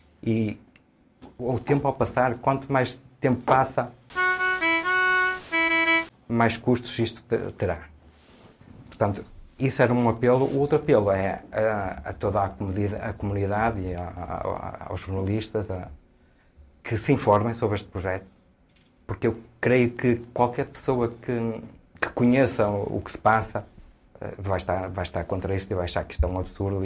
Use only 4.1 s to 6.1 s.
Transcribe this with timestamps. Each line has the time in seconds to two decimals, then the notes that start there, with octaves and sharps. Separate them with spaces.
4.16 F#4
4.38 F#4
4.61 E4
4.84 F#4
5.53 E4
5.69 E4
5.86 E4